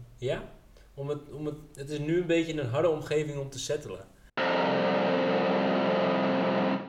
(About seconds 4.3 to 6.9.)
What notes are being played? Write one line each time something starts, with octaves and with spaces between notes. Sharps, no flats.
C2 F2